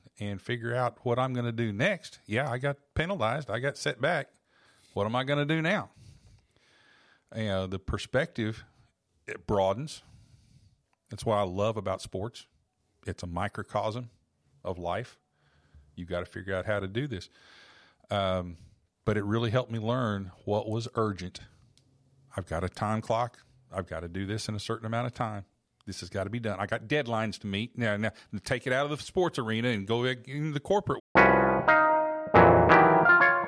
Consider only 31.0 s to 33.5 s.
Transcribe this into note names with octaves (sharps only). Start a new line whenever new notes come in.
C2 F3 C#4 F#4 B4
D#4 F5
A#1 F2 A#2 E3 F#3
D#3 E3 F#3 E4 G4
F4 F5
F4 C#5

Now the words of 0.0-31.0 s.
and figure out what I'm going to do next. Yeah, I got penalized. I got set back. What am I going to do now? You know, the perspective it broadens. That's what I love about sports. It's a microcosm of life. You've got to figure out how to do this. Um, but it really helped me learn what was urgent. I've got a time clock. I've got to do this in a certain amount of time. This has got to be done. I got deadlines to meet. Now, now to take it out of the sports arena and go into the corporate